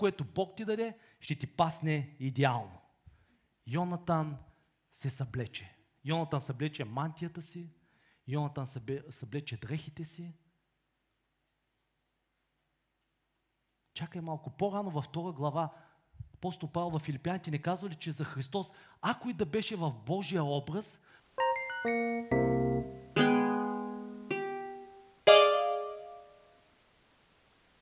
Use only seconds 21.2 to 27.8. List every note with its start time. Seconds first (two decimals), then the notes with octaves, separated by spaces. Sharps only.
21.38 C5 A#5
21.56 C7
21.70 F#6
21.85 A#3 A#6 C#7
22.31 C2 C3 A#3 B6
23.16 G#3 B3 G#4 G5
24.31 G4
25.27 G#4 D5 D#5 F5 D6